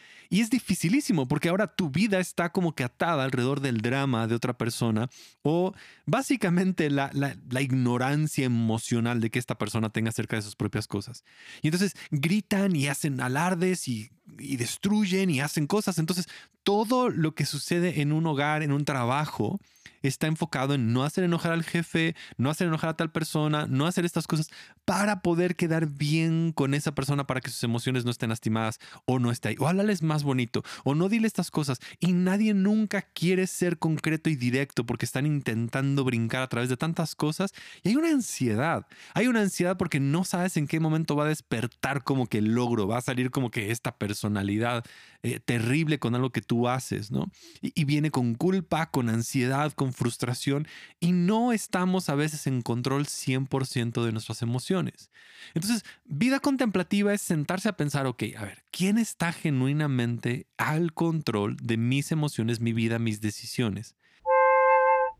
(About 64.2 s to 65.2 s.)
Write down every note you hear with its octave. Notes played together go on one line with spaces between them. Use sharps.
C5 A5